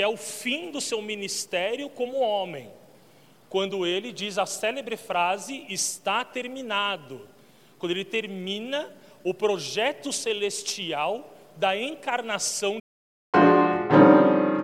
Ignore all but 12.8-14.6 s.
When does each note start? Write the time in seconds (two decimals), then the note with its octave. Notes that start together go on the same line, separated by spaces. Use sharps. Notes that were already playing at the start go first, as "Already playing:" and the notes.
13.34 F3 G#3 D4 F#4 F5 C6
13.90 D3 D#3 F3 G3 C4 C#4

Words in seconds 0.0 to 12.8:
é o fim do seu ministério como homem. Quando ele diz a célebre frase está terminado. Quando ele termina o projeto celestial da encarnação